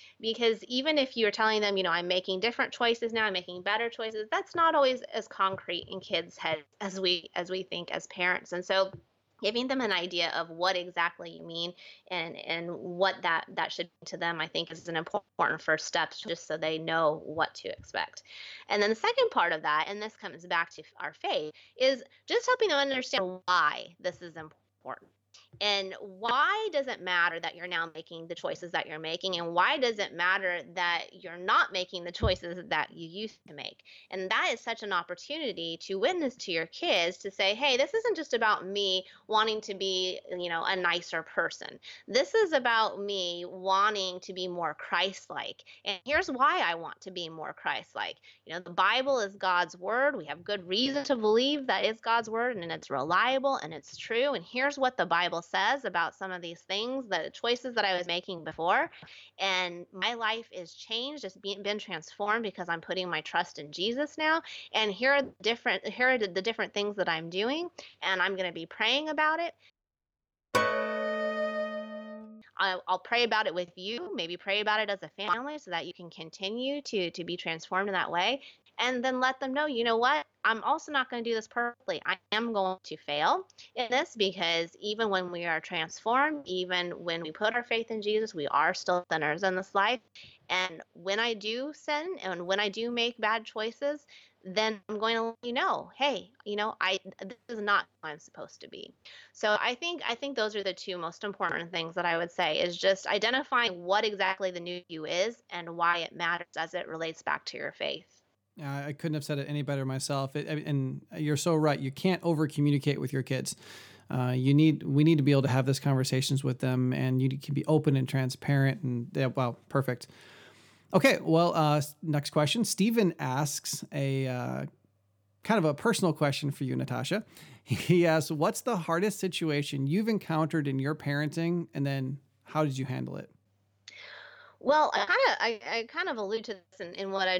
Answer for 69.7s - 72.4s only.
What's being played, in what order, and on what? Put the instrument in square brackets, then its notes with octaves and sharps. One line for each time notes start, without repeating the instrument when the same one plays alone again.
[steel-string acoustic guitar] A3 [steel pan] B4 B5 C#6 [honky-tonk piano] C#5 F#6 [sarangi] D#5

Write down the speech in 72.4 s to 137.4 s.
I'll, I'll pray about it with you, maybe pray about it as a family so that you can continue to to be transformed in that way and then let them know, you know what? I'm also not going to do this perfectly. I am going to fail in this because even when we are transformed, even when we put our faith in Jesus, we are still sinners in this life. And when I do sin and when I do make bad choices, then I'm going to let you know, hey, you know, I this is not who I'm supposed to be. So I think I think those are the two most important things that I would say is just identifying what exactly the new you is and why it matters as it relates back to your faith. Yeah, I couldn't have said it any better myself. It, and you're so right. You can't over communicate with your kids. Uh, you need we need to be able to have these conversations with them, and you can be open and transparent. And yeah, wow, perfect. Okay, well, uh, next question. Stephen asks a uh, kind of a personal question for you, Natasha. He asks, "What's the hardest situation you've encountered in your parenting, and then how did you handle it?" Well, I kind of I, I kind of allude to this in, in what I